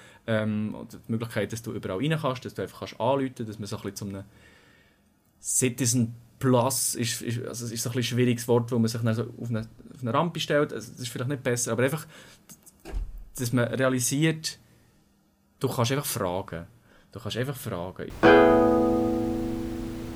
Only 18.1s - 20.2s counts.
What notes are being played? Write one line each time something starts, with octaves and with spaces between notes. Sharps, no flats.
A2 B3 G#4 G5